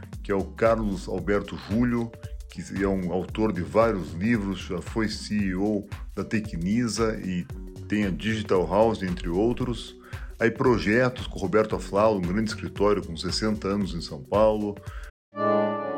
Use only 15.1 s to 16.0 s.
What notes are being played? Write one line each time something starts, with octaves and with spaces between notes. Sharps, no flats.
A2 G#3 D4 D5
D3 F#3 C#4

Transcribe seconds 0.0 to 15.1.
que é o Carlos Alberto Júlio, que é um autor de vários livros, já foi CEO da Tecnisa e tem a Digital House, entre outros. Aí projetos com Roberto Aflalo, um grande escritório com 60 anos em São Paulo